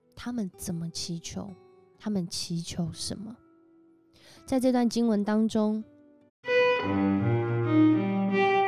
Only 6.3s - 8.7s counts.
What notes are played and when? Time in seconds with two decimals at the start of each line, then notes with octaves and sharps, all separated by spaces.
6.46 B4
6.83 G2
7.21 A#2
7.66 D#4
7.96 G3
8.32 G4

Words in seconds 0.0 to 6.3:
他们怎么祈求，他们祈求什么。在这段经文当中，